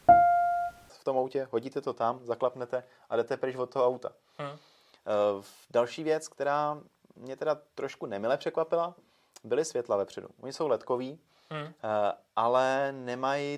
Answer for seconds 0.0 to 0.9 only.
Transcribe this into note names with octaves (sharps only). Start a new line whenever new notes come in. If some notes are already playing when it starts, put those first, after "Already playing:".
F5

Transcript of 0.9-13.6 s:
v tom autě, hodíte to tam, zaklapnete a jdete pryč od toho auta. Hmm. Další věc, která mě teda trošku nemile překvapila, byly světla vepředu. Oni jsou ledkový, hmm. ale nemají